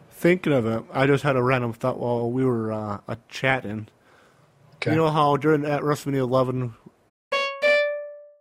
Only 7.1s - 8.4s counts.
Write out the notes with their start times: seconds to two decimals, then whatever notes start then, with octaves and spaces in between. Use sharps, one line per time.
7.32 C#5
7.63 D5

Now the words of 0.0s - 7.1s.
Thinking of it, I just had a random thought while we were uh, chatting. Okay. You know how during at WrestleMania 11,